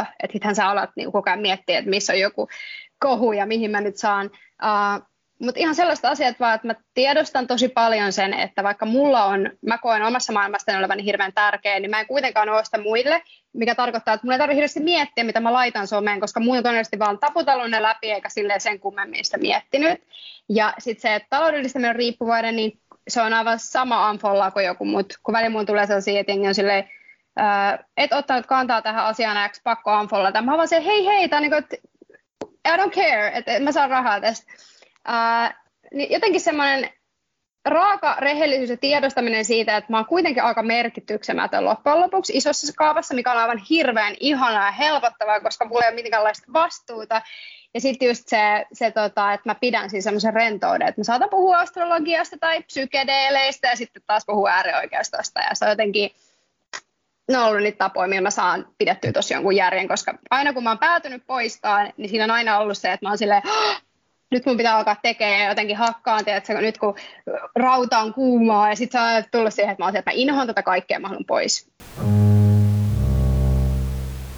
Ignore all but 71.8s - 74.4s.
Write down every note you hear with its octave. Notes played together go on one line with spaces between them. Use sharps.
G#2
C2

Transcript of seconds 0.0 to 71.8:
Että sittenhän sä alat niin koko ajan miettiä, että missä on joku kohu ja mihin mä nyt saan. Uh, mutta ihan sellaista asiat vaan, että mä tiedostan tosi paljon sen, että vaikka mulla on, mä koen omassa maailmastani olevan hirveän tärkeä, niin mä en kuitenkaan ole sitä muille, mikä tarkoittaa, että mun ei tarvitse hirveästi miettiä, mitä mä laitan someen, koska mun on todennäköisesti vaan taputellut ne läpi, eikä silleen sen kummemmin sitä miettinyt. Ja sitten se, että taloudellisesti on riippuvainen, niin se on aivan sama unfollaa kuin joku, mutta kun välillä mun tulee sellaisia, että on silleen, äh, et ottanut kantaa tähän asiaan X, pakko unfollata. Mä vaan se, hei hei, tää niin kuin, I don't care, että mä saan rahaa tästä. Äh, niin jotenkin semmoinen raaka rehellisyys ja tiedostaminen siitä, että mä oon kuitenkin aika merkityksemätön loppujen lopuksi isossa kaavassa, mikä on aivan hirveän ihanaa ja helpottavaa, koska mulla ei ole minkäänlaista vastuuta. Ja sitten just se, se tota, että mä pidän siinä semmoisen rentouden, että mä saatan puhua astrologiasta tai psykedeeleistä ja sitten taas puhua äärioikeistosta. Ja se on jotenkin, ne on ollut niitä tapoja, millä mä saan pidettyä tosi jonkun järjen, koska aina kun mä oon päätynyt poistaa, niin siinä on aina ollut se, että mä oon silleen, nyt mun pitää alkaa tekemään ja jotenkin hakkaan, tiedätkö, nyt kun rauta on kuumaa ja sitten sä oot tullut siihen, että mä oon että mä inhoan tätä kaikkea, mä haluan pois.